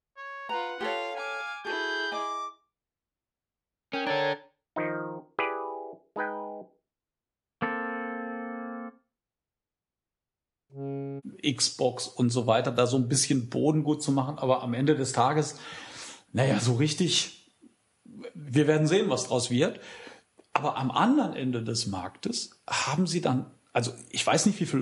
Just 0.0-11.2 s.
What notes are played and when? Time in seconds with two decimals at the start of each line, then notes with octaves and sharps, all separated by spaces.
0.17 C#5
0.49 F4 B4 F#5 A#5
0.81 F4 G4 A4 C#5 F5
1.17 F5 G#5 D6
1.65 E4 F#4 G#4 A4 G6
2.12 D#5 G#5 D6
3.93 C#4 A#4 G5 G6
4.07 D4 A4 C#5 A#5 G#6 A6
4.76 D#3 F3 D#4
5.39 E4 G4 G#4 B4 D5
6.16 G#3 D#4 B4 G5
7.62 A#3 C4 A4
10.72 C#3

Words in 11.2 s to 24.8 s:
Xbox und so weiter, da so ein bisschen Boden gut zu machen. Aber am Ende des Tages, naja, so richtig, wir werden sehen, was draus wird. Aber am anderen Ende des Marktes haben sie dann, also ich weiß nicht, wie viele